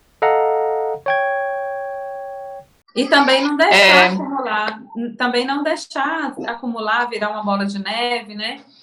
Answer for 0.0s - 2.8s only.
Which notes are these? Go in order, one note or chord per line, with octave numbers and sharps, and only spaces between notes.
A4 D#5 F5 F#5 A#5
C#5 G5 G#6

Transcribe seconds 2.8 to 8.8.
E também não deixar É. acumular, também não deixar acumular, virar uma bola de neve, né?